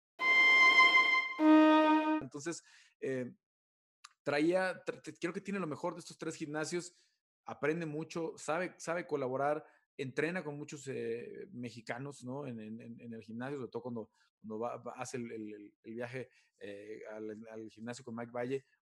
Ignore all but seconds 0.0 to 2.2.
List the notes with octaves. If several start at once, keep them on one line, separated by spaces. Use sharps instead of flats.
C6
D#4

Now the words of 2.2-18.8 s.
Entonces, eh, traía, creo que tiene lo mejor de estos tres gimnasios, aprende mucho, sabe, sabe colaborar, entrena con muchos eh, mexicanos ¿no? en, el gimnasio, sobre todo cuando, cuando hace el, viaje eh, al, gimnasio con Mike Valle